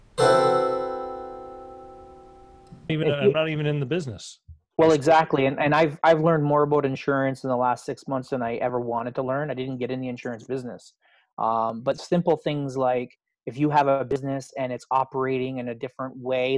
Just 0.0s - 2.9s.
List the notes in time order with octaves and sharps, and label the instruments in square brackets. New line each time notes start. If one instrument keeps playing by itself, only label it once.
[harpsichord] C4 E4 F#4 A4 B4 C5